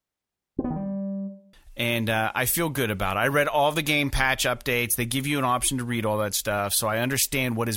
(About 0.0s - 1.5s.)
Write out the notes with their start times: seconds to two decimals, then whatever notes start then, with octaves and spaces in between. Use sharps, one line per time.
0.59 C4
0.64 B3
0.70 D#3
0.76 G3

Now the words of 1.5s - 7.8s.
and uh, I feel good about it. I read all the game patch updates. They give you an option to read all that stuff, so I understand what has